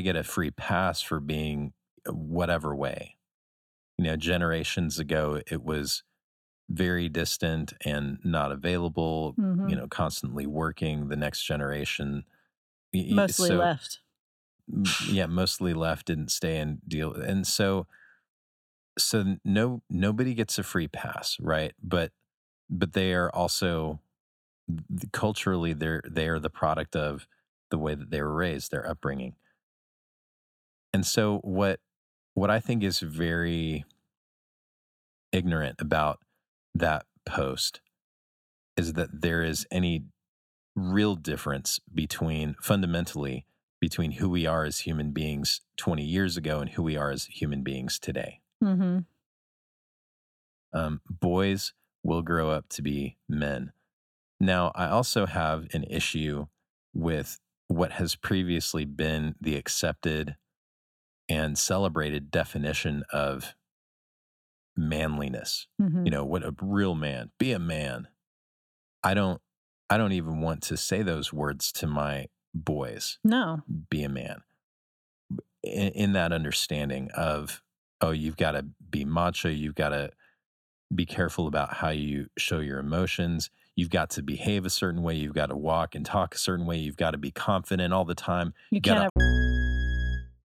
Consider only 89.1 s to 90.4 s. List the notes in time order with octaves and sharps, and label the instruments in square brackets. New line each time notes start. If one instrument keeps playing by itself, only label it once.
[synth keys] B1 G#6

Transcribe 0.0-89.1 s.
get a free pass for being whatever way. You know, generations ago, it was very distant and not available. Mhm. You know, constantly working. The next generation, Mostly so- left. yeah, mostly left, didn't stay and deal. And so, so no, nobody gets a free pass, right? But, but they are also culturally they're they are the product of the way that they were raised, their upbringing. And so, what what I think is very ignorant about that post is that there is any real difference between fundamentally between who we are as human beings 20 years ago and who we are as human beings today. Mm-hmm. Um, boys will grow up to be men. Now, I also have an issue with what has previously been the accepted and celebrated definition of manliness. Mm-hmm. You know, what a real man, be a man. I don't I don't even want to say those words to my boys. no. be a man in, in that understanding of oh you've got to be macho you've got to be careful about how you show your emotions you've got to behave a certain way you've got to walk and talk a certain way you've got to be confident all the time You gotta